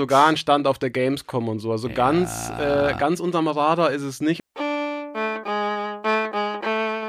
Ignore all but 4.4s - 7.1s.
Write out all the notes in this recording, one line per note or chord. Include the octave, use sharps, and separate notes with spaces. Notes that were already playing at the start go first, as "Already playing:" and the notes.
D4
A3
G#3
A3
G#3
A3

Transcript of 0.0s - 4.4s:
sogar einen Stand auf der Gamescom und so. Also ganz, äh, ganz unterm Radar ist es nicht.